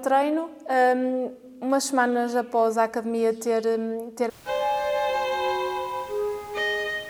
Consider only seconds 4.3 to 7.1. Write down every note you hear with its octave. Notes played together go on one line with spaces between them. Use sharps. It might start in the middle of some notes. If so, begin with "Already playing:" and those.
C5 D5 G#5
F#4 G#5 B5
G#4
D#5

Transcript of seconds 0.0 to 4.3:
treino. Um, umas semanas após a academia ter, hum, ter